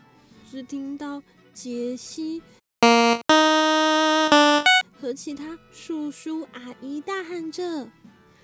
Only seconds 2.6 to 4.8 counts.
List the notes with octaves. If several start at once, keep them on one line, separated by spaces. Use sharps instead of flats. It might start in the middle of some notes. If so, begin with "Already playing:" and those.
A#3
D#4
D4
F#5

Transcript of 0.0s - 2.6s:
只听到杰西。